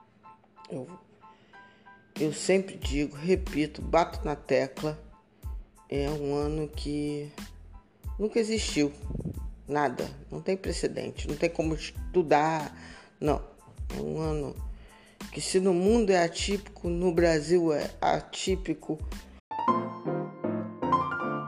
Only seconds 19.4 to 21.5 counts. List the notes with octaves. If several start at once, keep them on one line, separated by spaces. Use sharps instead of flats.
A5
A#5
A#2 F3 A3 C4 C6
D#3 G3 C4 F4
A2 F3 A3 D#4
F2 D3 F3 C4 A#5
C6
D6
F6
D3 A3 C4 F4 D6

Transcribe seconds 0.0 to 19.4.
eu eu sempre digo, repito, bato na tecla, é um ano que nunca existiu. Nada, não tem precedente, não tem como estudar, não. É um ano que se no mundo é atípico, no Brasil é atípico